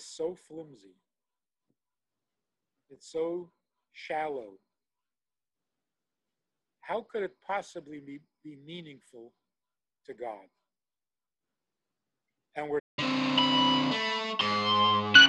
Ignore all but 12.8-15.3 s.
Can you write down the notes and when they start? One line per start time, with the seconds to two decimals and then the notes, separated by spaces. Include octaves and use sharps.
12.99 D3 C4
13.39 B5
13.91 A3
14.41 G#2 C6
15.15 C#4 G4 F#6